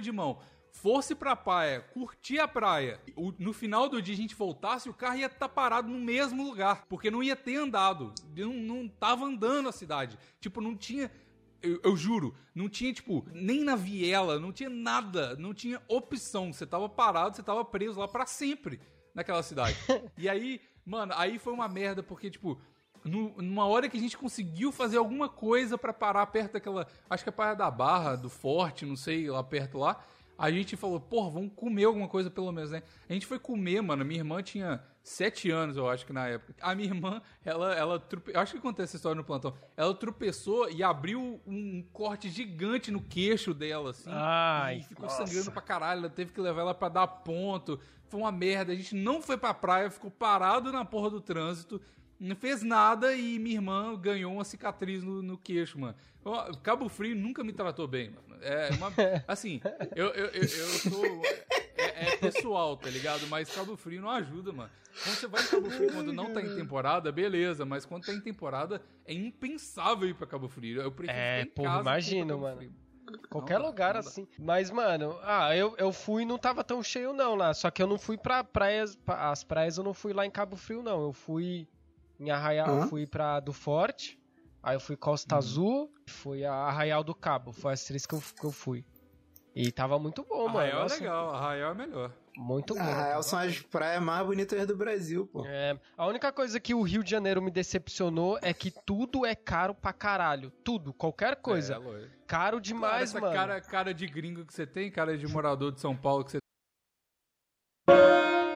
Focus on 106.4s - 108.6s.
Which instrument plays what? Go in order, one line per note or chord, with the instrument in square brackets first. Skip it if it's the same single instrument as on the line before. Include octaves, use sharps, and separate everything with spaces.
[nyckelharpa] D#4 [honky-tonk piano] F4 [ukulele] C#5